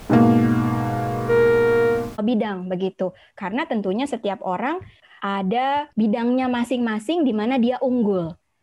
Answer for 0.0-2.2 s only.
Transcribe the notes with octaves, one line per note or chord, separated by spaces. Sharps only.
G#2 B2 A#3
A#4